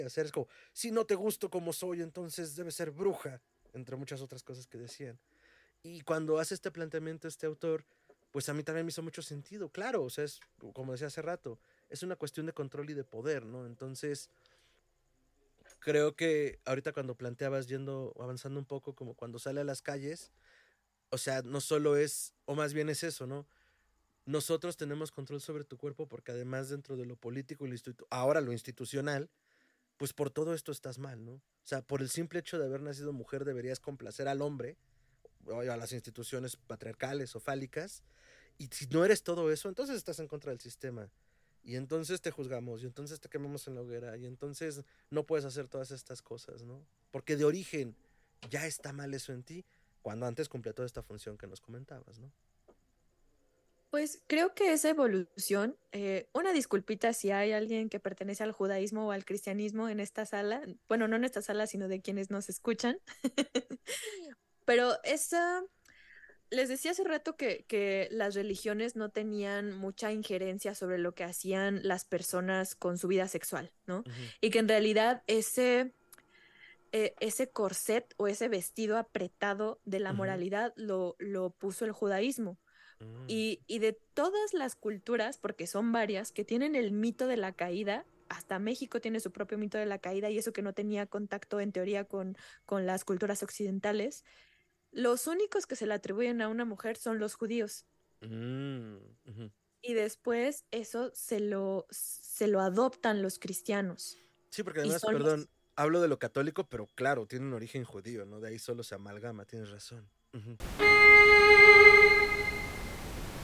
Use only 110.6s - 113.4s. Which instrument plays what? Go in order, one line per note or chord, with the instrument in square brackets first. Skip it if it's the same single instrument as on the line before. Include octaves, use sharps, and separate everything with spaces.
[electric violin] G#4 C7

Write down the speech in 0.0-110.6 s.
O sea, es como, si no te gusto como soy, entonces debe ser bruja, entre muchas otras cosas que decían. Y cuando hace este planteamiento este autor, pues a mí también me hizo mucho sentido. Claro, o sea, es como decía hace rato, es una cuestión de control y de poder, ¿no? Entonces, creo que ahorita cuando planteabas yendo, avanzando un poco, como cuando sale a las calles, o sea, no solo es, o más bien es eso, ¿no? Nosotros tenemos control sobre tu cuerpo porque además dentro de lo político y lo ahora lo institucional, pues por todo esto estás mal, ¿no? O sea, por el simple hecho de haber nacido mujer deberías complacer al hombre a las instituciones patriarcales o fálicas. Y si no eres todo eso, entonces estás en contra del sistema. Y entonces te juzgamos, y entonces te quemamos en la hoguera, y entonces no puedes hacer todas estas cosas, ¿no? Porque de origen ya está mal eso en ti, cuando antes cumplía toda esta función que nos comentabas, ¿no? Pues creo que esa evolución, eh, una disculpita si hay alguien que pertenece al judaísmo o al cristianismo en esta sala, bueno, no en esta sala, sino de quienes nos escuchan, pero esa, les decía hace rato que, que, las religiones no tenían mucha injerencia sobre lo que hacían las personas con su vida sexual, ¿no? Y que en realidad ese eh, ese corset o ese vestido apretado de la moralidad lo, lo, puso el judaísmo. Mm. Y, y, de todas las culturas, porque son varias, que tienen el mito de la caída, hasta México tiene su propio mito de la caída y eso que no tenía contacto en teoría con, con las culturas occidentales, los únicos que se le atribuyen a una mujer son los judíos. Mm, y después eso se lo, se lo adoptan los cristianos. Sí, porque además, perdón, hablo de lo católico, pero claro, tiene un origen judío, ¿no? De ahí solo se amalgama, tienes razón.